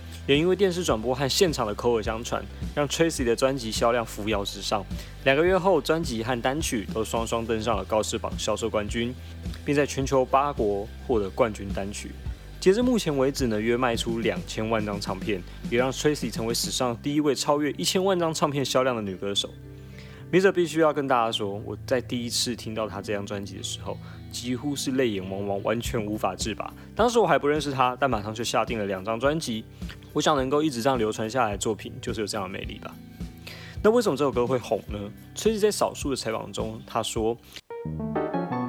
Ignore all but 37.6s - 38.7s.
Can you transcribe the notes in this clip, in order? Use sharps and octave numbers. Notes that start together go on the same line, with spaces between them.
A#4
D#2
A3
D4 D#4 F#4 G4 A4 D#5
F3 C#4 G#5
B2 B3 A5 C#6